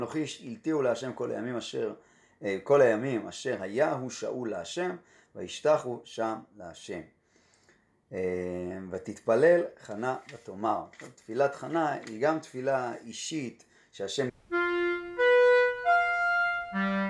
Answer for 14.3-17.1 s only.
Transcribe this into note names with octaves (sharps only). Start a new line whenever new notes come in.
F4
B4
F5
G3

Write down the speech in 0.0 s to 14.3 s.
אנוכי שאלתיהו להשם כל הימים אשר אה, כל הימים אשר היה הוא שאול להשם, וישתחו שם להשם. אה, ותתפלל חנה ותאמר. תפילת חנה היא גם תפילה אישית, שהשם